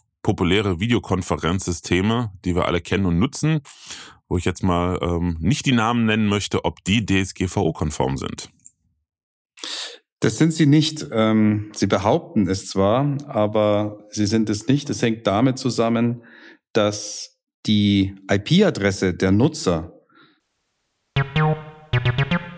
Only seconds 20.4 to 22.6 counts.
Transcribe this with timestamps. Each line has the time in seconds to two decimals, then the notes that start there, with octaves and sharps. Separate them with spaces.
21.16 C#3
21.36 D#3
21.93 B2
22.05 B2
22.18 C#3
22.31 F3